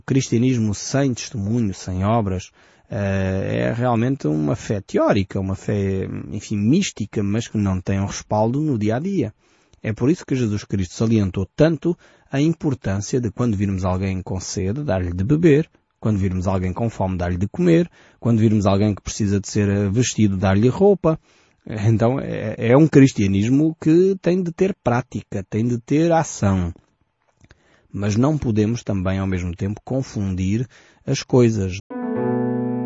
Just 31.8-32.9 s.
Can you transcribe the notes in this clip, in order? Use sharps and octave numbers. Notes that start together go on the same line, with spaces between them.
B3
A3
B2 B3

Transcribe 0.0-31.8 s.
cristianismo sem testemunho, sem obras, eh, é realmente uma fé teórica, uma fé, enfim, mística, mas que não tem um respaldo no dia a dia. É por isso que Jesus Cristo salientou tanto a importância de quando virmos alguém com sede, dar-lhe de beber, quando virmos alguém com fome, dar-lhe de comer, quando virmos alguém que precisa de ser eh, vestido, dar-lhe roupa. Então é, é um cristianismo que tem de ter prática, tem de ter ação. Mas não podemos também ao mesmo tempo confundir as coisas.